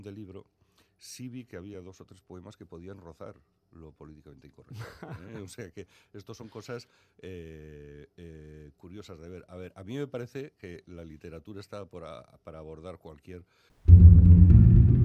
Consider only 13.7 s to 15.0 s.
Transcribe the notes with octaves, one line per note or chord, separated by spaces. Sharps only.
F2
E2
F2
F2
G2
A2
A#2
A#2
C3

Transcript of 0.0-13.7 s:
del libro, sí vi que había dos o tres poemas que podían rozar lo políticamente incorrecto. ¿eh? o sea que estos son cosas eh, eh, curiosas de ver. A ver, a mí me parece que la literatura está por para abordar cualquier